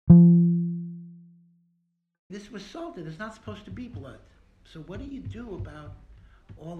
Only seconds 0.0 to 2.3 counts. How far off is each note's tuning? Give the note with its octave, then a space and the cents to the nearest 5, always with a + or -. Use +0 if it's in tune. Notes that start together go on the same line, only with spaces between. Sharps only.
F3 -30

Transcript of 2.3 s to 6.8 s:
this was salted. It's not supposed to be blood. So what do you do about all